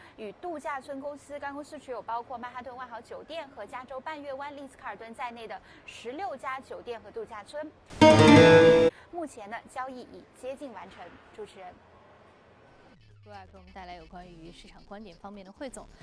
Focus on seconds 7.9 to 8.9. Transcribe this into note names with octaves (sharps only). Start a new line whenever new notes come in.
D#4
A2
D#3
D4
E3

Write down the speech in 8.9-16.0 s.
目前呢，交易已接近完成。主持人。出来给我们带来有关于市场观点方面的汇总。